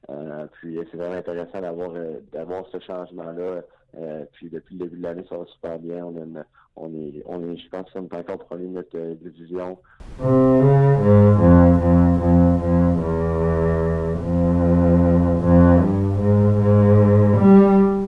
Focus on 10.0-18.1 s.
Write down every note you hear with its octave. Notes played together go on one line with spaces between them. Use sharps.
C3
C#3
G#2
F2
F2
F2
F2
E2
F2
F2
G2
G#2
G#2
G3